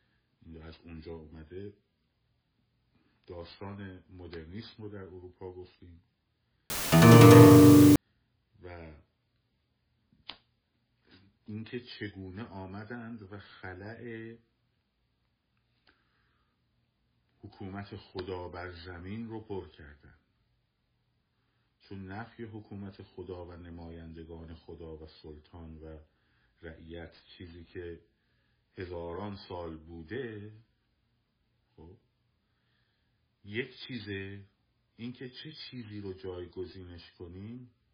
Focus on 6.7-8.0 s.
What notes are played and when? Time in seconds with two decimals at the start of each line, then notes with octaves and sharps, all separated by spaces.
6.92 E2
7.02 A#2
7.11 D3
7.21 G2
7.31 B2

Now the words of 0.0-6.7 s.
از اونجا اومده داستان مدرنیسم رو در اروپا گفتیم